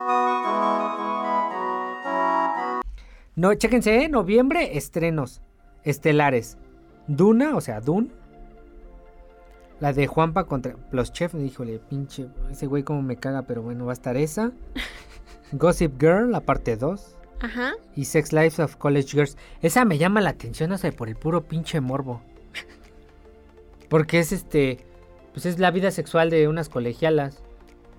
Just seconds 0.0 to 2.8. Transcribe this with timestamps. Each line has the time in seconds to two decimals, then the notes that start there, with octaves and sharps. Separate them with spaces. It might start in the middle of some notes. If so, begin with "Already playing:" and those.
Already playing: B3 F#4
0.09 D#6
0.27 C#6
0.44 G#3 B3 E4 C#6
0.62 C#6
0.79 D#6
0.97 G#3 B3 E4 C#6
1.23 B5
1.50 F#3 B3 F#4 A#5
2.04 F#3 C#4 E4
2.56 B3 F#4 B5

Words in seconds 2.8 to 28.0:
No, chéquense, ¿eh? noviembre, estrenos estelares. Duna, o sea, Dune. La de Juanpa contra los chefs. Híjole, pinche, ese güey como me caga, pero bueno, va a estar esa. Gossip Girl, la parte 2. Ajá. Y Sex Lives of College Girls. Esa me llama la atención, o sea, por el puro pinche morbo. Porque es este. Pues es la vida sexual de unas colegialas.